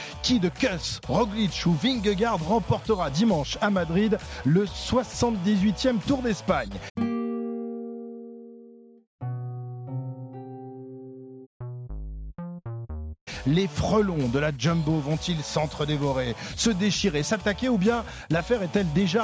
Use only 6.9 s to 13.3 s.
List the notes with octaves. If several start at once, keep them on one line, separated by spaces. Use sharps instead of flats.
A#3 G4
B2
C3
G4
B2
G#1
F3
A#2
D#2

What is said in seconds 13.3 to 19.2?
Les frelons de la Jumbo vont-ils s'entre-dévorer, se déchirer, s'attaquer ou bien l'affaire est-elle déjà